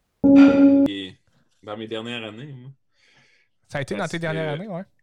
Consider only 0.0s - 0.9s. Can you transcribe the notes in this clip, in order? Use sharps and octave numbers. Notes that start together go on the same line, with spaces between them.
C#4
C#4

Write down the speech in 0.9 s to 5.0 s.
mes- Dans mes dernières années, moi. Ça a été dans tes dernières que- années, ouais?